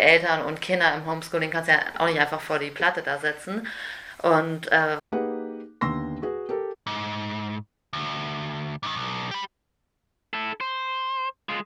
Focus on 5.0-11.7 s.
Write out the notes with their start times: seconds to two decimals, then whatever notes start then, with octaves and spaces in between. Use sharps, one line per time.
5.12 A#3 D#4 G4 G#4 B4 F#5
5.81 D#2 D3 B3 C6 E6 A#6
6.22 F#4 G#4 B4
6.49 G4 A4 A#4
6.87 G#2
7.93 D2
8.83 G#2 D#3
8.96 B1
9.31 G4 B5
10.33 E4 A4
10.61 C5
11.49 G#3 F4